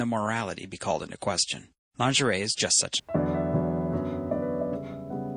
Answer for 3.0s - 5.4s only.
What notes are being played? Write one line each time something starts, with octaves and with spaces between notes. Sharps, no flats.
E5
E2 D3 F#3 B3 D5
E5
E2 D3 F#3 B3
F#2 D3 F#3 B3
F#2 D3 F#3 B3 D5
B4
C#5
D5
C#3 G3 B3 E5
E5
C#3 G3 B3 F#5